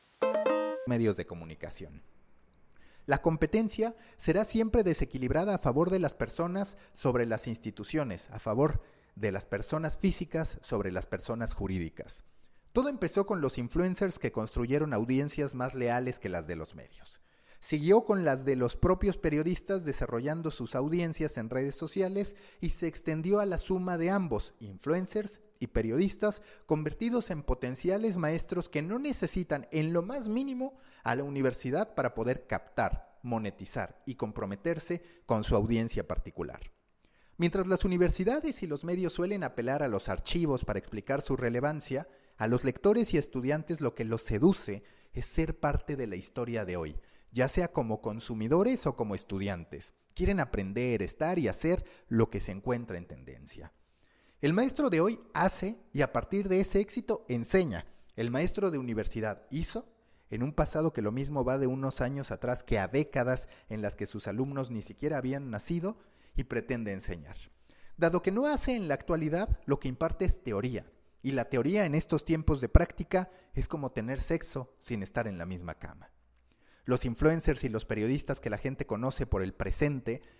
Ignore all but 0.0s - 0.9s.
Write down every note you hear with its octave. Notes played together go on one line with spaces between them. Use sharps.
A3 C5
D#5
D#4 C5